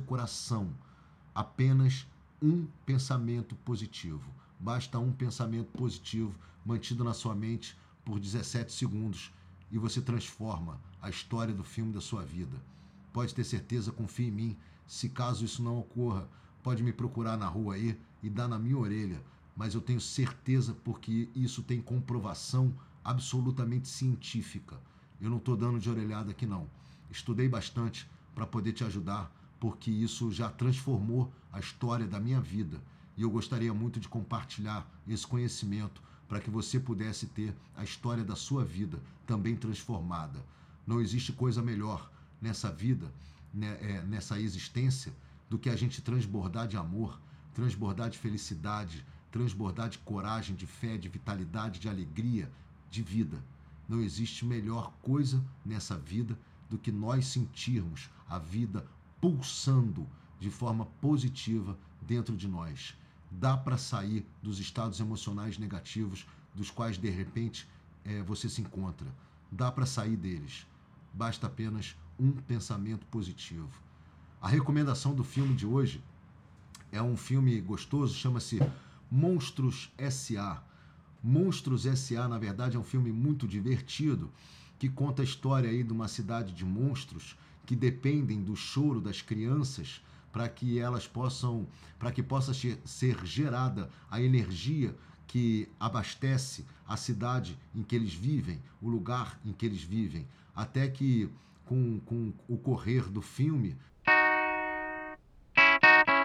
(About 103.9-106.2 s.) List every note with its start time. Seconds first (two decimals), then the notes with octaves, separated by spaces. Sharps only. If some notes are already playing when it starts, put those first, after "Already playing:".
104.07 D#4 F#4
105.57 C#4 E4
105.83 D#4 F#4
106.08 C#4 E4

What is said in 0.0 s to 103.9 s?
coração. Apenas um pensamento positivo. Basta um pensamento positivo mantido na sua mente por 17 segundos e você transforma a história do filme da sua vida. Pode ter certeza, confie em mim. Se caso isso não ocorra, pode me procurar na rua aí e dar na minha orelha. Mas eu tenho certeza porque isso tem comprovação absolutamente científica. Eu não estou dando de orelhada aqui não. Estudei bastante para poder te ajudar, porque isso já transformou a história da minha vida. E eu gostaria muito de compartilhar esse conhecimento para que você pudesse ter a história da sua vida também transformada. Não existe coisa melhor nessa vida, né, é, nessa existência, do que a gente transbordar de amor, transbordar de felicidade, transbordar de coragem, de fé, de vitalidade, de alegria, de vida. Não existe melhor coisa nessa vida do que nós sentirmos a vida pulsando de forma positiva dentro de nós. Dá para sair dos estados emocionais negativos dos quais de repente é, você se encontra. Dá para sair deles. Basta apenas um pensamento positivo. A recomendação do filme de hoje é um filme gostoso, chama-se Monstros S.A. Monstros S.A., na verdade, é um filme muito divertido que conta a história aí de uma cidade de monstros que dependem do choro das crianças para que elas possam, para que possa ser gerada a energia que abastece a cidade em que eles vivem, o lugar em que eles vivem, até que com, com o correr do filme,